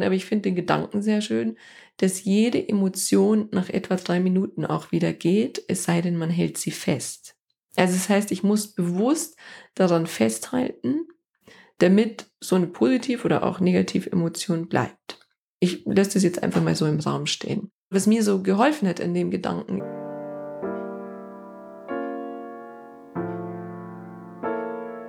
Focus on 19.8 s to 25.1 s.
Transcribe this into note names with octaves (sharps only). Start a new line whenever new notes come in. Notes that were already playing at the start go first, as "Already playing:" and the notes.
Already playing: D3 G3 A#3 D4 A4
G3 A#3 E4
A#3 C#4 F4 C#5
A2 F3 A3
A#3 E4 A4 C#5